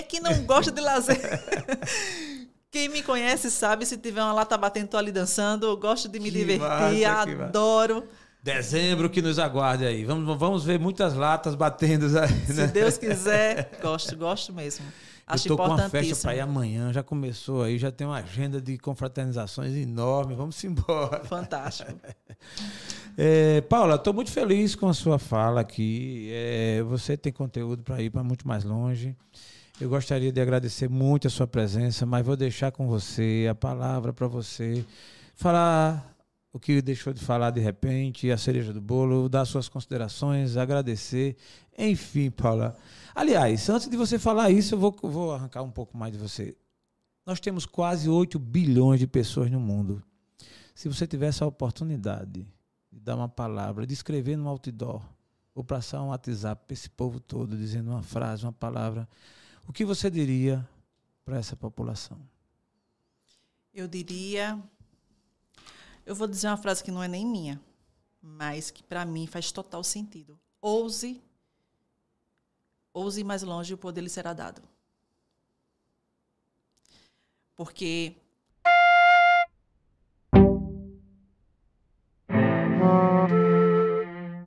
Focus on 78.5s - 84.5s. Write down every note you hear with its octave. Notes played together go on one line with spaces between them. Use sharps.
F5
B1 E2 G2 G3
A2 C3 E3
F3 F#3
A4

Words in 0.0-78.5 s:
que não gosta de lazer? Quem me conhece sabe, se tiver uma lata batendo, tô ali dançando, eu gosto de me que divertir, massa, adoro. Dezembro que nos aguarde aí. Vamos, vamos ver muitas latas batendo aí. Né? Se Deus quiser, gosto, gosto mesmo. Acho eu tô com uma festa para ir amanhã, já começou aí, já tem uma agenda de confraternizações enorme. Vamos embora. Fantástico. É, Paula, estou muito feliz com a sua fala aqui. É, você tem conteúdo para ir para muito mais longe. Eu gostaria de agradecer muito a sua presença, mas vou deixar com você a palavra para você falar o que deixou de falar de repente, a cereja do bolo, dar suas considerações, agradecer. Enfim, Paula. Aliás, antes de você falar isso, eu vou, vou arrancar um pouco mais de você. Nós temos quase 8 bilhões de pessoas no mundo. Se você tivesse a oportunidade de dar uma palavra, de escrever no outdoor, ou passar um WhatsApp para esse povo todo, dizendo uma frase, uma palavra, o que você diria para essa população? Eu diria. Eu vou dizer uma frase que não é nem minha, mas que para mim faz total sentido. Ouse. Ouse mais longe, o poder lhe será dado. Porque